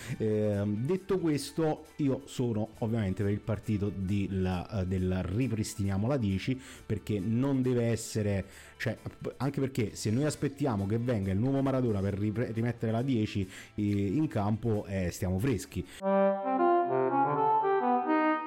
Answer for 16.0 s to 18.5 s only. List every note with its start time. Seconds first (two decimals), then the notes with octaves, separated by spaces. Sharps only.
16.01 G3
16.45 C4
16.59 F4
16.87 C3
17.10 C#4
17.25 D3
17.36 A4
17.63 G4
17.81 B3
18.05 D#4